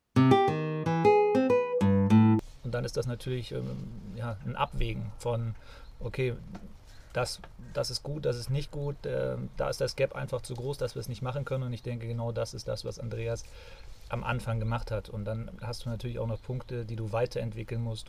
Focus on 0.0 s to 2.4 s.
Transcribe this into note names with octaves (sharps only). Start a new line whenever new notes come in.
C3
G4
D#3
E3
G#4
C4
B4
G2
A2